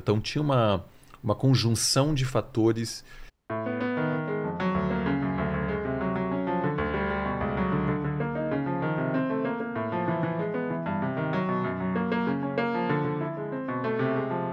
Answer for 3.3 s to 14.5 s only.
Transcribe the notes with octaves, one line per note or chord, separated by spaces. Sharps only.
A2
B3
B3
D#3
D#3
G#3
F2
F#3
D2
A#3
C#3
F#2
D2
D2
G#3
C3
F#3
F#3
C#4
F3
D3
D2
G3
G3
B2
C#2
F#3
D3
D3
D3
A#3
D#4
C#3
F3
D#3
C3
C4
A3
A#3
A#3
A2
F3
E3
E3
G#3
B3
E3
G2
C3
D#3
F#3
B2
F#2
F#3
A#3
A#3
C#3
C#4
A#3
F3
D3
D3
E4
G#3
C4
B2
A3
C3
G#3
F3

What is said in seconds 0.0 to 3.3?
Então tinha uma, uma conjunção de fatores